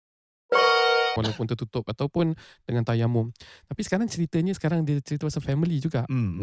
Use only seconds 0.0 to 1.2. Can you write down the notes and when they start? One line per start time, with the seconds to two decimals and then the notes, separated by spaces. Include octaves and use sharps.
0.52 A#4 B4 D#5 F#5 C#6